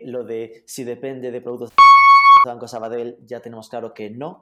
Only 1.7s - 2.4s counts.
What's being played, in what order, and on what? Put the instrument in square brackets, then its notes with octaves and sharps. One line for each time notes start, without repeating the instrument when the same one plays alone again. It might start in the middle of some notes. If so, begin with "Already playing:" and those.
[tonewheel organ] C#6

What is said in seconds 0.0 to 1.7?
lo de si depende de productos